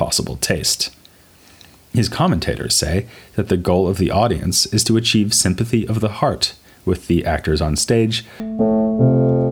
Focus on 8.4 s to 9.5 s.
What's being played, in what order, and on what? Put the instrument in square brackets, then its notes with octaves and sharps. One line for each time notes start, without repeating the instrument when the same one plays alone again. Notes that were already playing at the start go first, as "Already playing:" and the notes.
Already playing: [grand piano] A3
[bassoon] A2 [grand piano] A3
[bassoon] F2 [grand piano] C3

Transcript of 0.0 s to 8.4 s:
possible taste. His commentators say that the goal of the audience is to achieve sympathy of the heart with the actors on stage